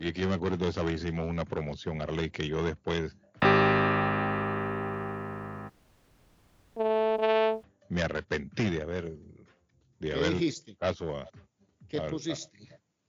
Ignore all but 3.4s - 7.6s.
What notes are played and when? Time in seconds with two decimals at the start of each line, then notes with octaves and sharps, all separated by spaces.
3.42 G#1 G4
6.77 A3
7.19 A3